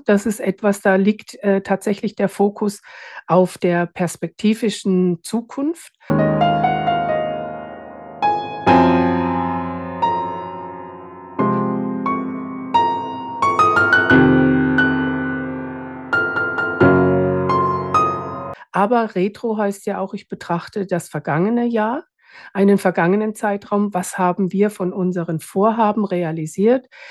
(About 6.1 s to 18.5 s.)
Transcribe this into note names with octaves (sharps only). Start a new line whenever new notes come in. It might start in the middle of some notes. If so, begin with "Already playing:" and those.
Already playing: D#2 D#3 G#3 C#4
D#5
F5
F#5
F5
D#5
G#5
F#2 F3 C4 G#5
A#5
C3 F3 G#3 C4 C6
C#6
A#5
C#6
D#6
F6
F#6
F2 C3 D#3 F#6
F#6
F6
F6
F6
F#2 C#3 F#3 A#3 F6
C6
D#6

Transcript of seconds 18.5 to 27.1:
Aber Retro heißt ja auch, ich betrachte das vergangene Jahr, einen vergangenen Zeitraum. Was haben wir von unseren Vorhaben realisiert?